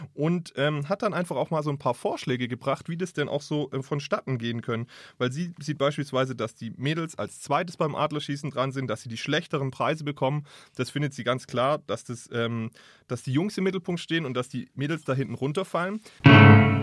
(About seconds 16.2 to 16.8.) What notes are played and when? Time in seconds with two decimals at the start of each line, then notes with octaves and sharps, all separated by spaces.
16.26 C#3
16.29 A3
16.33 G#2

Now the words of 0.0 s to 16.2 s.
Und ähm, hat dann einfach auch mal so ein paar Vorschläge gebracht, wie das denn auch so äh, vonstatten gehen können. Weil sie sieht beispielsweise, dass die Mädels als zweites beim Adlerschießen dran sind, dass sie die schlechteren Preise bekommen. Das findet sie ganz klar, dass, das, ähm, dass die Jungs im Mittelpunkt stehen und dass die Mädels da hinten runterfallen.